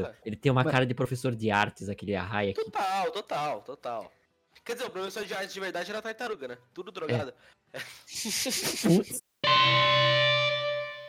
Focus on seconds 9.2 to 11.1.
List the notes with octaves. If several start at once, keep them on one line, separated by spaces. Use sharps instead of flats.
D5 C6